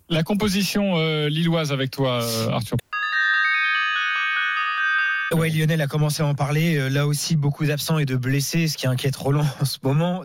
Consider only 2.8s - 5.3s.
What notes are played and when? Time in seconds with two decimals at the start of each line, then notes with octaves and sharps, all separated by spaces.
2.93 D#6 G#6
3.03 A6
3.12 G6 A#6
3.23 A6
3.33 D#6 G#6
3.45 C#7
3.54 G6 D#7
3.64 G7
3.75 D6 F#7
3.96 F#6
4.16 D6
4.36 F#6
4.57 D#6
4.78 G6
4.98 D#6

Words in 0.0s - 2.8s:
La composition euh, lilloise avec toi, euh, Arthur.